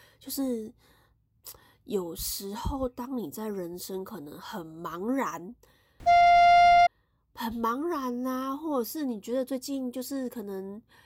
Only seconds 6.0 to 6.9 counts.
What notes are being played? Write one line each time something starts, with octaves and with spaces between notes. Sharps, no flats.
F5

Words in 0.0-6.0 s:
就是有时候当你在人生可能很茫然、